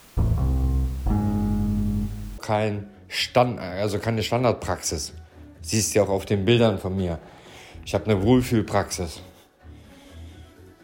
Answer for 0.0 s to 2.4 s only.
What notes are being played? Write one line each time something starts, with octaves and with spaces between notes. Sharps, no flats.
D1 A1 E2
C2
F#1 G#2